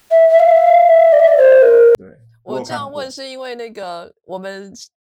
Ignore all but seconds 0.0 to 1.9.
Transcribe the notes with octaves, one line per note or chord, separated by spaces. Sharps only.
E5
E5
F5
E5
F5
E5
D5
E5
D5
C5
A#4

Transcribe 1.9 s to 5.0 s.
对，我这样问是因为那个我们